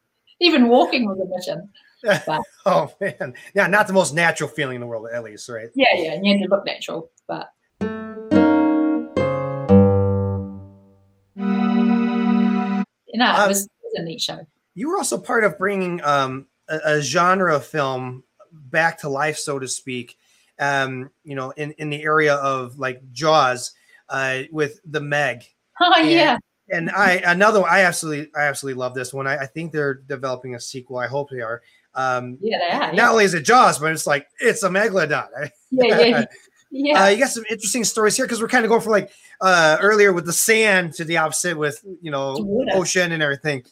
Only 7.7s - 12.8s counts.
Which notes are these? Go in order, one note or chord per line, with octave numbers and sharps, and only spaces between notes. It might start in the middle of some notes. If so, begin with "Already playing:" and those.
A3
A#3 C#4 D#4
C#3 C5
G2
G3 A#3 F#5 B5 D#6 E6